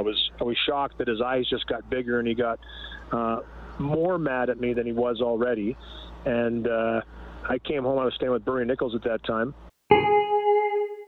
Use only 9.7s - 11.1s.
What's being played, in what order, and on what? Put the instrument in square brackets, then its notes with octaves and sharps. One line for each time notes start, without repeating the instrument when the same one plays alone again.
[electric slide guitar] G#4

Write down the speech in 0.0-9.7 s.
I was I was shocked that his eyes just got bigger, and he got uh, more mad at me than he was already. And uh, I came home. I was staying with Bernie Nicholls at that time.